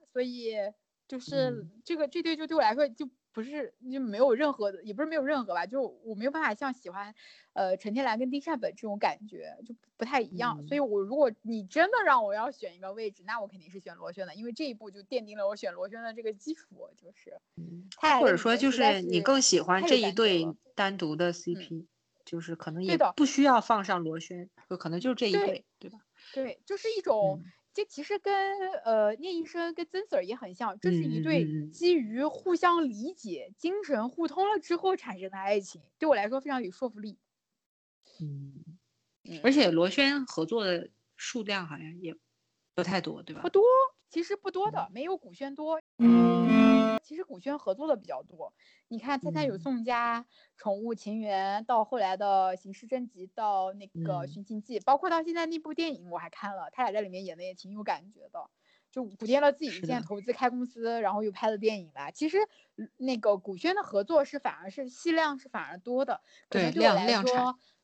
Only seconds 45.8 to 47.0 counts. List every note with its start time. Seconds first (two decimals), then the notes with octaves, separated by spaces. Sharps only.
46.01 F3 A#3
46.46 A3 C4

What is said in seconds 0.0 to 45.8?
所以就是嗯这个这队就对我来说就不是就没有任何的，也不是没有任何吧，就我没有办法像喜欢 呃陈天蓝跟丁善本这种感觉就不太一样，所以我如果你真的让我要选一个位置，那我肯定是选罗轩的，因为这一步就奠定了我选罗轩的这个基础，就是嗯他俩或者说就是你更喜欢这一对单独的 CP，、就是可能也不需要放上罗轩，就可能就这一对对，对吧？对，就是一？种，嗯这其实跟呃聂医生跟曾 Sir 也很像，这是一对基于互相理解、精神互通了之后产生的爱情，对我来说非常有说服力。嗯，嗯而且罗轩合作的数量好像也不太多，对吧不？多，其实不多的，嗯没有古轩多。